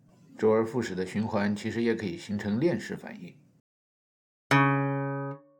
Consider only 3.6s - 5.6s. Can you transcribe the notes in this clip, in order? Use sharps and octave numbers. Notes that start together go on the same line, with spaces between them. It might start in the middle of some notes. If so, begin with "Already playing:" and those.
C#3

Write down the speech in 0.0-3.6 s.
周而复始的循环，其实也可以形成链式反应。